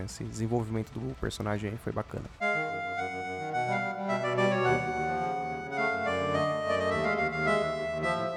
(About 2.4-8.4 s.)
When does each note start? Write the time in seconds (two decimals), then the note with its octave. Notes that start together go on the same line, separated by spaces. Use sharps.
2.41 G#3 F5
2.55 D#3
2.68 F#2
2.83 F#2
2.96 F#2 F#5
3.11 F#2
3.24 F#2
3.39 D#3
3.53 B2 F#5
3.67 G3 F5
3.81 G3
3.95 G3
4.09 B2 E5
4.23 B2 D5
4.37 G3 D5
4.51 B2 C#5
4.65 D#2 F#5
4.80 D#2
4.93 D#2
5.08 F3
5.21 C#3
5.36 D#2
5.49 C#3
5.63 C#3
5.71 F#5
5.77 A3 F5
5.92 F#2
6.06 F#2 D5
6.19 D3
6.33 A3 D#5
6.48 A3
6.62 F#2
6.69 D5
6.76 A3 D#5
6.90 D#2 E5
7.03 G#3 F5
7.17 D#2 F5
7.31 D#2 F5
7.46 G#3 E5
7.60 D#2
7.74 D#2
7.89 D#2
8.02 F3 E5
8.17 A2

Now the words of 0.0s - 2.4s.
Esse desenvolvimento do personagem aí foi bacana.